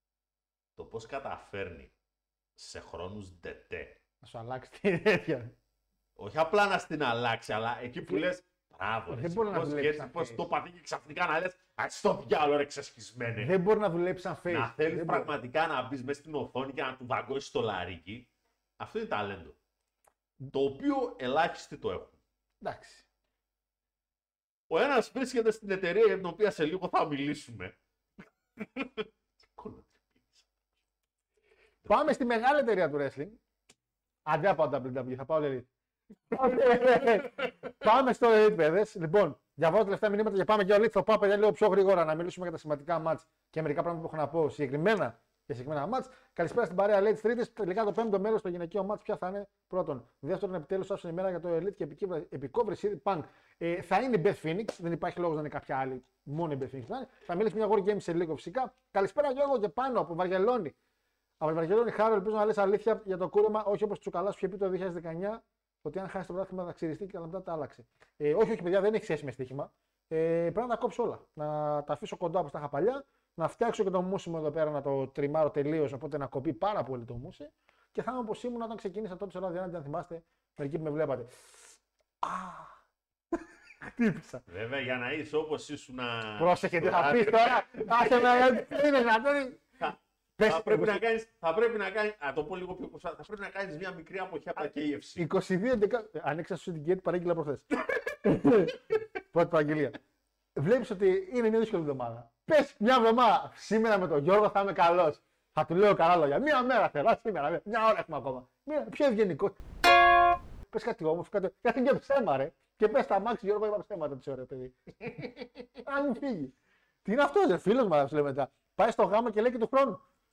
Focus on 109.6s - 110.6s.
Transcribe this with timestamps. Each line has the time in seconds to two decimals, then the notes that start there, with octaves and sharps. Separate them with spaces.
109.84 F4 C#5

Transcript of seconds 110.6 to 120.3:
Πες κάτι όμορφο. Κάτι, κάτι και ψέμα, ρε. Και πες τα μάξι Γιώργο, είπα ψέματα τη ώρα, παιδί. Αν μου φύγει. Τι είναι αυτό, ρε φίλος μας, σου λέει μετά. Πάει στο γάμο και λέει και του χρόνου.